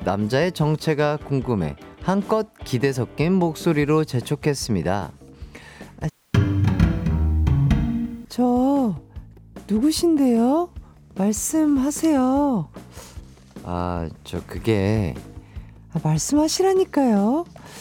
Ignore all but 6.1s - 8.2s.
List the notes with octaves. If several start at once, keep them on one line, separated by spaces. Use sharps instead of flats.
G2
F#2 F#3
E3 E4
D#2
C#3
A#3 D4